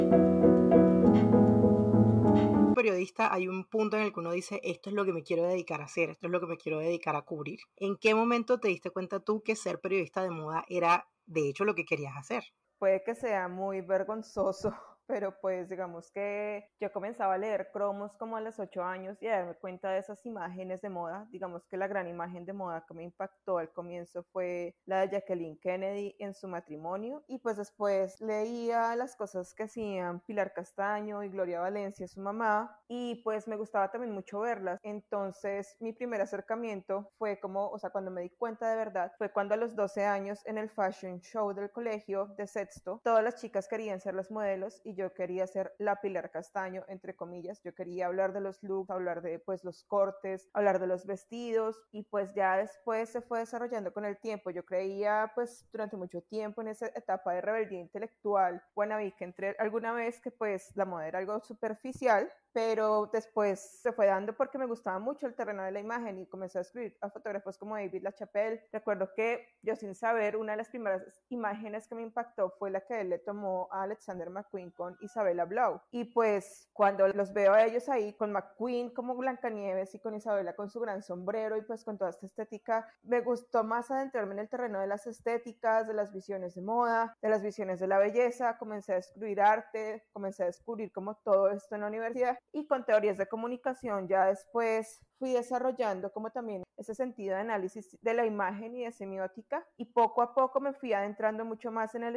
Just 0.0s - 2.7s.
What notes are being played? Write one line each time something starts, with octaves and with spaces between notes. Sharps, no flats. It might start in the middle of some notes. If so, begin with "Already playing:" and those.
Already playing: F#3 B3 E4
F#3 B3 E4
F#3 B3 E4
F#3 B3 E4
A2 G#3 B3
A2 G#3 B3
A2 G#3 B3
A2 G#3 B3
A2 G#3 D4
A2 G#3 D4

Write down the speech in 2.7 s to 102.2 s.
periodista hay un punto en el que uno dice, esto es lo que me quiero dedicar a hacer, esto es lo que me quiero dedicar a cubrir. ¿En qué momento te diste cuenta tú que ser periodista de moda era de hecho lo que querías hacer? Puede que sea muy vergonzoso pero pues digamos que yo comenzaba a leer cromos como a los ocho años y a darme cuenta de esas imágenes de moda. Digamos que la gran imagen de moda que me impactó al comienzo fue la de Jacqueline Kennedy en su matrimonio y pues después leía las cosas que hacían Pilar Castaño y Gloria Valencia, su mamá, y pues me gustaba también mucho verlas. Entonces mi primer acercamiento fue como, o sea, cuando me di cuenta de verdad, fue cuando a los 12 años en el fashion show del colegio de sexto, todas las chicas querían ser las modelos y yo quería ser la Pilar Castaño, entre comillas, yo quería hablar de los looks, hablar de pues los cortes, hablar de los vestidos y pues ya después se fue desarrollando con el tiempo. Yo creía pues durante mucho tiempo en esa etapa de rebeldía intelectual, vi que entré alguna vez que pues la moda era algo superficial, pero después se fue dando porque me gustaba mucho el terreno de la imagen y comencé a escribir a fotógrafos como David LaChapelle. Recuerdo que yo sin saber, una de las primeras imágenes que me impactó fue la que él le tomó a Alexander McQueen con Isabella Blau. Y pues cuando los veo a ellos ahí con McQueen como Blancanieves y con Isabella con su gran sombrero y pues con toda esta estética, me gustó más adentrarme en el terreno de las estéticas, de las visiones de moda, de las visiones de la belleza. Comencé a escribir arte, comencé a descubrir como todo esto en la universidad y con teorías de comunicación ya después fui desarrollando como también ese sentido de análisis de la imagen y de semiótica y poco a poco me fui adentrando mucho más en el